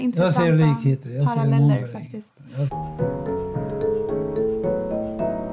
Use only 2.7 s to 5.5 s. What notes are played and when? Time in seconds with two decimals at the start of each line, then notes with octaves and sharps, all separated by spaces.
2.71 D#2 G#5
2.99 C#3 F#3 B3 B4
3.26 F#2 A4
3.54 C#3 G#3 D#4
3.70 G#4
3.81 G#2 A4
4.09 D#3 A3 C#4 G#4
4.36 A2 A4
4.64 F#3 B3 C#5
4.91 A2 D#5
5.19 F#3 B3 D#4 E5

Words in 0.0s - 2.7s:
intressanta ser likheter. Jag ser paralleller många faktiskt. Jag